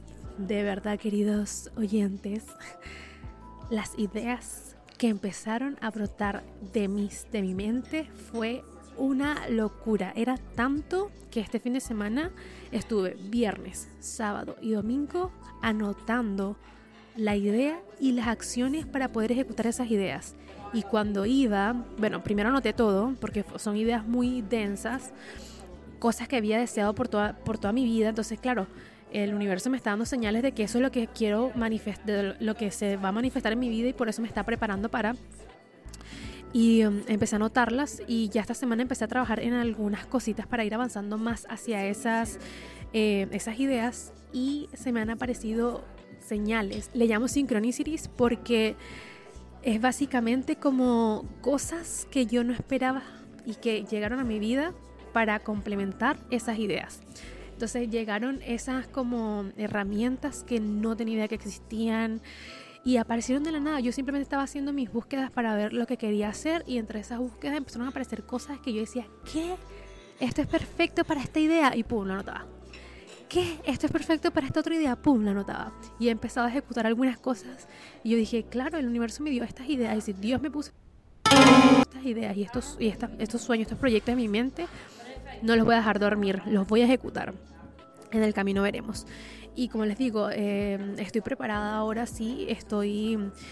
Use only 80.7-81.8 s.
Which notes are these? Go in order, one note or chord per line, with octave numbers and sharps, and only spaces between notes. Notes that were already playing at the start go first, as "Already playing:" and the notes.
A4
C#4
C4
G#3
B3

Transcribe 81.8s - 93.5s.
estas ideas y estos, y estos sueños, estos proyectos en mi mente, no los voy a dejar dormir, los voy a ejecutar en el camino veremos. Y como les digo, eh, estoy preparada ahora sí, estoy